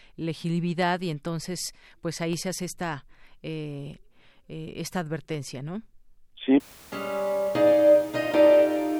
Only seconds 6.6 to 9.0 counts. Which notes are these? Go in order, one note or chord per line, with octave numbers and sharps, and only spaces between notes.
G3 G#3 C#4
D#4 G#4 D5 F5
D#4 F4 D#5
D#4 F4 G4 A4 D5